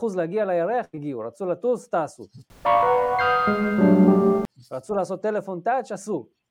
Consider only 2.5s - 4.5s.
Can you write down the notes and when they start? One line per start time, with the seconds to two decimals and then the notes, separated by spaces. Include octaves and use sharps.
2.65 D5 F5 A#5 B5 C#6
2.83 B4 F#5
3.19 D#6 F6 G6 C7
3.47 G#3
3.78 F#3 G3 A3 D4
4.07 A3 G4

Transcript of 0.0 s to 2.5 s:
להגיע לירח, הגיעו, רצו לטוס, טסו,